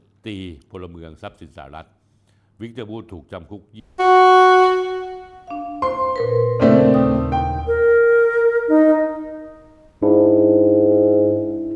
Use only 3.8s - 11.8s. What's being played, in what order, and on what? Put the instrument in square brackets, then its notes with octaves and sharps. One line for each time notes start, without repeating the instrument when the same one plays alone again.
[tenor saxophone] F#4
[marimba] D4 F5
[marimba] C5 [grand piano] C6
[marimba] A#2 A#4 B4
[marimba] C#3 A#4 [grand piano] A3 C4 D4
[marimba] D#2 D#6
[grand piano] G5
[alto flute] A#4
D#4
[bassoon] G#2 [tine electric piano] D4 E4